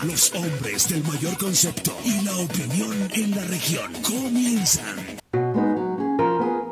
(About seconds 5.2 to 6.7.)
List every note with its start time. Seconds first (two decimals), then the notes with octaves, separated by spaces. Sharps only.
5.33 B2 F#4
5.54 G#3 B3 D#4
5.77 F#3
5.98 C#4 G#4
6.19 F3 A#4
6.39 B3 F4 G#4